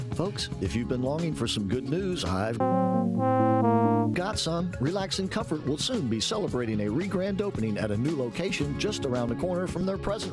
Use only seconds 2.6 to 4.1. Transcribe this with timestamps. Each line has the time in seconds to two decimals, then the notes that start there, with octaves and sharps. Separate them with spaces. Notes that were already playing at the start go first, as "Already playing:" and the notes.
Already playing: A2 F#3 A3 C4 F#4
2.72 F#3
2.94 A#3
3.17 A2 C4
3.40 A2
3.62 A3 A#3
3.85 D4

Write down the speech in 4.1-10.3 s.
got some. Relax and Comfort will soon be celebrating a re-grand opening at a new location just around the corner from their present